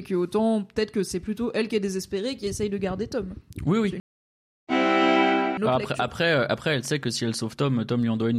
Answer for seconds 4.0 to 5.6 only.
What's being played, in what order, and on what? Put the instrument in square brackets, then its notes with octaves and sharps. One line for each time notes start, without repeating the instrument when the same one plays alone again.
[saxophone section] G3 F#5 [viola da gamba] C4 [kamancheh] E4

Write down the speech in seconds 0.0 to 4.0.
et que autant, peut-être que c'est plutôt elle qui est désespérée et qui essaye de garder Tom. Oui, oui.